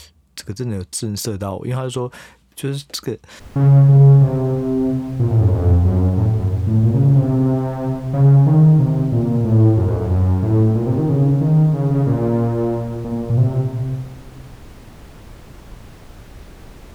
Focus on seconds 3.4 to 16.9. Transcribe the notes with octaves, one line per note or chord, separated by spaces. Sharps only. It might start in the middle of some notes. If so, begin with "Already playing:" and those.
C#3
C#3
C3
A#2
A2
F#2
F2
F#2
A2
F#2
A2
A#2
C#3
C#3
C3
C#3
D#3
C3
A#2
A2
F#2
F2
F#2
F#2
A2
A#2
C3
D#3
C#3
D#3
C#3
C#3
A#2
A#2
A#2
C3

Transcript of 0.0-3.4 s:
这个真的有震慑到我，因为他说就是这个